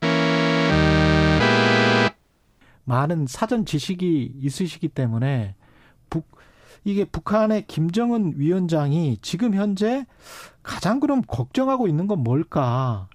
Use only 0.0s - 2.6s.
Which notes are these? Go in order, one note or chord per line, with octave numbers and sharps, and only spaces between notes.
E3 A#3 C#4
D#2 D#3 G3
A#2 G#3 B3 E4 G4